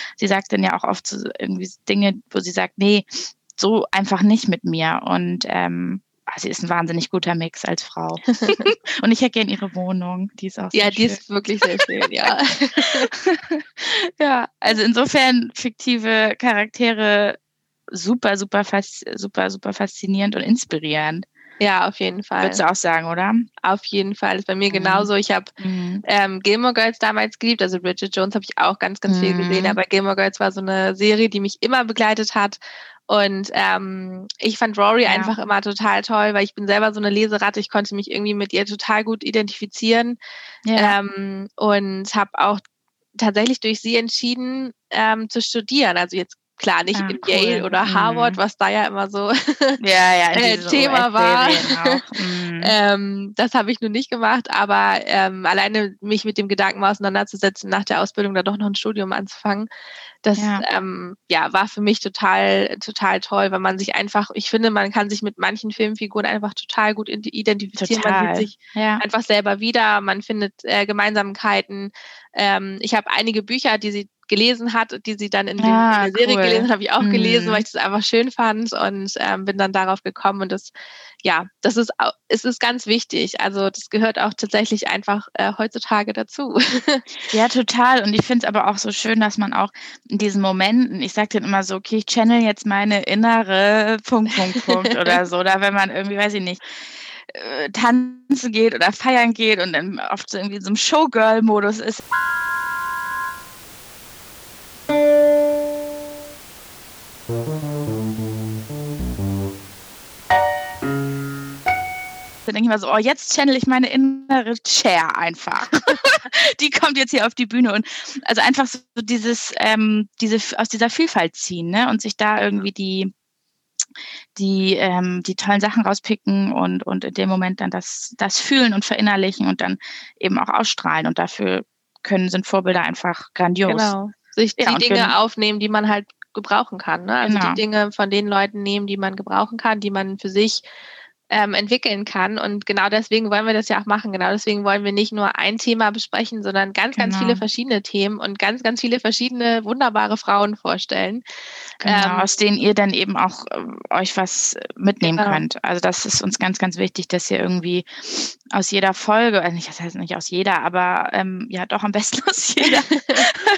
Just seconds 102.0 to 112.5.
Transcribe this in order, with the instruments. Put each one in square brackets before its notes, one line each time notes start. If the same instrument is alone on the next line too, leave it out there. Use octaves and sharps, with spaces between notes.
[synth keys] B5 C6 F6 F#6 G#6
[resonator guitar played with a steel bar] D4
[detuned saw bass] A#2
D#3
D3
A2
A2
D3
B1
G2
[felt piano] D5 F#5 A#5 A#6
C#3
F#5 C#7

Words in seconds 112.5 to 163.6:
dann denke ich mal so, oh, jetzt channel ich meine innere Chair einfach. die kommt jetzt hier auf die Bühne und also einfach so dieses, ähm, diese, aus dieser Vielfalt ziehen, ne? Und sich da irgendwie die, die, ähm, die tollen Sachen rauspicken und, und in dem Moment dann das, das fühlen und verinnerlichen und dann eben auch ausstrahlen. Und dafür können, sind Vorbilder einfach grandios. Genau. Sich die ja, Dinge aufnehmen, die man halt gebrauchen kann. Ne? Also genau. die Dinge von den Leuten nehmen, die man gebrauchen kann, die man für sich ähm, entwickeln kann. Und genau deswegen wollen wir das ja auch machen. Genau deswegen wollen wir nicht nur ein Thema besprechen, sondern ganz, genau. ganz viele verschiedene Themen und ganz, ganz viele verschiedene wunderbare Frauen vorstellen. Genau, ähm, aus denen ihr dann eben auch äh, euch was mitnehmen genau. könnt. Also das ist uns ganz, ganz wichtig, dass ihr irgendwie aus jeder Folge, also nicht, das heißt nicht aus jeder, aber ähm, ja doch am besten aus jeder,